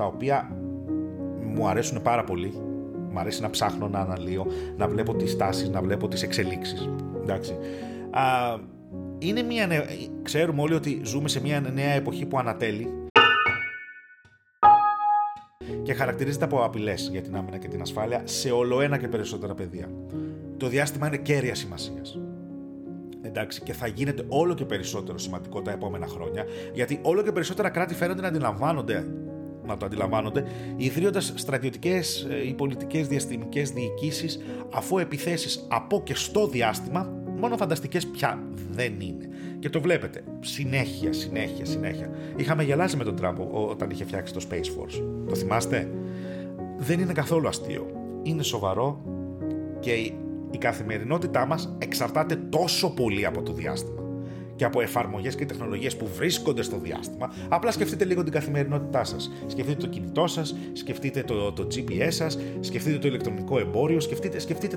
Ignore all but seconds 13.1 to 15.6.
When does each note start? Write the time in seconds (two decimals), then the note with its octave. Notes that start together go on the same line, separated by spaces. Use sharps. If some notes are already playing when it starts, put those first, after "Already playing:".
13.16 D#6 E6 F#6 A6 D#7 F7
13.46 C#7
14.63 G#5 D#6